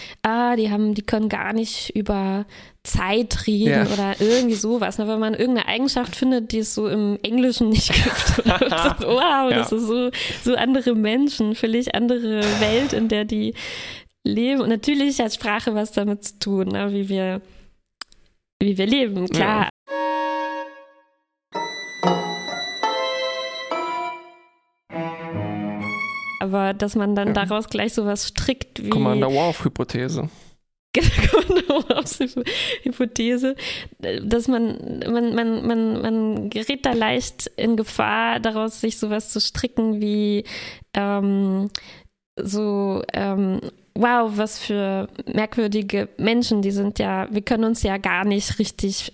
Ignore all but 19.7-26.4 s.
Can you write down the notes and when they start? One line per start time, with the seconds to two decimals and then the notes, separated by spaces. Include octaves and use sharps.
19.89 D#4 C#5
21.55 D#4 A4 D5 B6
22.03 F3 F#3 A#3 D4 G#4
22.48 D4 D5 F5
22.83 A4 C5 E5 C6
23.71 E4 F4 B5 D7
24.92 E3
25.34 G#2
25.84 C#6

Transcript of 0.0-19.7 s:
ah, die haben, die können gar nicht über Zeit reden Ja. oder irgendwie sowas. Ne? Wenn man irgendeine Eigenschaft findet, die es so im Englischen nicht gibt. So, wow, das Ja. ist so, so andere Menschen, völlig andere Welt, in der die leben. Und natürlich hat Sprache was damit zu tun, ne? wie wir wie wir leben, klar, Ja.